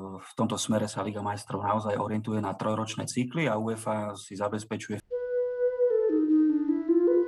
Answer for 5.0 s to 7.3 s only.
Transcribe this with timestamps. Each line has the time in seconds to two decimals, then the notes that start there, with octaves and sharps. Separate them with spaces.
5.11 B4
5.90 A4
6.09 D#4
6.29 D#4
6.49 D4
6.68 E4
6.88 F4
7.07 B4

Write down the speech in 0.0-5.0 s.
v tomto smere sa Liga majstrov naozaj orientuje na trojročné cykly a UEFA si zabezpečuje